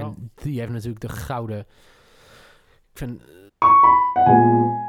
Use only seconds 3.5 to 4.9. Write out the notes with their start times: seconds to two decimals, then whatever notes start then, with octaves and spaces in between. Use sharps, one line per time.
3.62 C#6
3.83 B5
4.16 F#5
4.26 A#2 G#3 B3 G#5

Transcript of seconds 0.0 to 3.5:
En die heeft natuurlijk de gouden... Ik vind, eh,